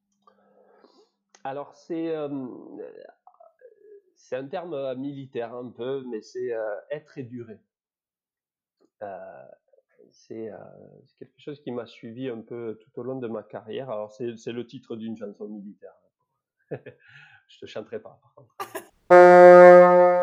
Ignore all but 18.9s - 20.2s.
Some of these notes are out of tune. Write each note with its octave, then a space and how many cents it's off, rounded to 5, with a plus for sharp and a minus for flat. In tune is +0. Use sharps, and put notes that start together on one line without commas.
F3 +35